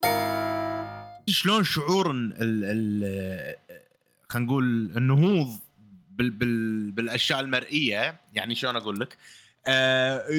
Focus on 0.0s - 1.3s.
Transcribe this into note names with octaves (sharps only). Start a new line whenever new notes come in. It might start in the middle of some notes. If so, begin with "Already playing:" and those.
G#1 E4 A#4 F5 C#7